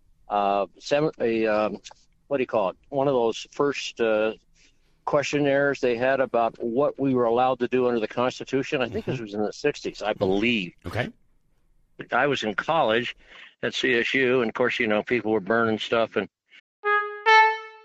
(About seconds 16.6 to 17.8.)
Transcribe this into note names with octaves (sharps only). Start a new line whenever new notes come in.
G#4
A4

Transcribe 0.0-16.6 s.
uh, a um, what do you call it? One of those first uh, questionnaires they had about what we were allowed to do under the Constitution. I think mm-hmm. this was in the '60s, I believe. Okay. I was in college at CSU, and of course, you know, people were burning stuff, and